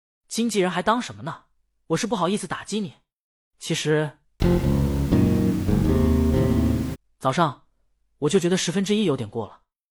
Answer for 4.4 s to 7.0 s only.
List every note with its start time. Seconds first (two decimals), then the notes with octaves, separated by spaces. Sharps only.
4.42 F1 F3
4.64 C#2
5.12 F#2 A#2 D#3
5.68 F#1 G#2
5.84 D#2 C3
6.34 D#2 A2 C3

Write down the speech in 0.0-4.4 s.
经纪人还当什么呢？我是不好意思打击你。其实